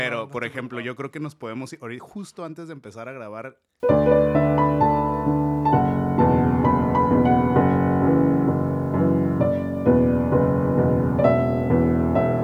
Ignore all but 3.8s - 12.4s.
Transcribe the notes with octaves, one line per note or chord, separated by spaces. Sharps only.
B4
D2 D5
B4
D5
D3 E5
B5
D2 A5
D3
A5
F#1 F#5
E2 B2 A5
F#1 B5
B5
E2 B2
F#5
F#1
F#2 E3
F#1
F#2 E3
F#1 D5
E2 B2 B4
F#1 B4
E2 B2
D5
E1 E5
E2 E3
E1 E5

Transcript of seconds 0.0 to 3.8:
Pero, por ejemplo, yo creo que nos podemos ir. Justo antes de empezar a grabar,